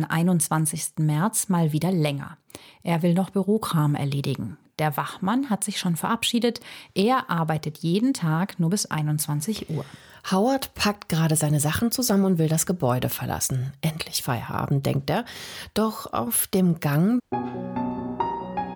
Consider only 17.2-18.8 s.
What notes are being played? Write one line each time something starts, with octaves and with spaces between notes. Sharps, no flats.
B2 G#5
F#3
B1 A5
B1
B2 A#5
F#3
G#5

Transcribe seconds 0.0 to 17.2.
21. März mal wieder länger. Er will noch Bürokram erledigen. Der Wachmann hat sich schon verabschiedet. Er arbeitet jeden Tag nur bis 21 Uhr. Howard packt gerade seine Sachen zusammen und will das Gebäude verlassen. Endlich Feierabend, denkt er. Doch auf dem Gang